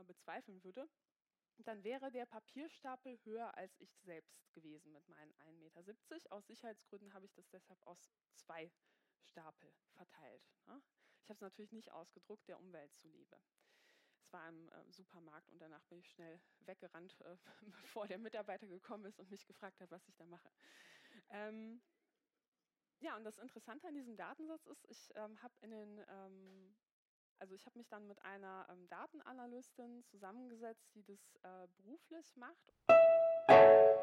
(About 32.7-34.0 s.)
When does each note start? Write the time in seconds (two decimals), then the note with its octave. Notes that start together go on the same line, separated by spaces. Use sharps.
32.89 E5
33.49 A4 C#5 E5 F#5 G#5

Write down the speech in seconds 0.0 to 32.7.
bezweifeln würde, dann wäre der Papierstapel höher als ich selbst gewesen mit meinen 1,70 Meter. Aus Sicherheitsgründen habe ich das deshalb aus zwei Stapel verteilt. Ne? Ich habe es natürlich nicht ausgedruckt, der Umwelt zuliebe. Es war im äh, Supermarkt und danach bin ich schnell weggerannt, äh, bevor der Mitarbeiter gekommen ist und mich gefragt hat, was ich da mache. Ähm, ja, und das Interessante an diesem Datensatz ist, ich ähm, habe in den, ähm, also ich habe mich dann mit einer ähm, Datenanalystin zusammengesetzt, die das äh, beruflich macht.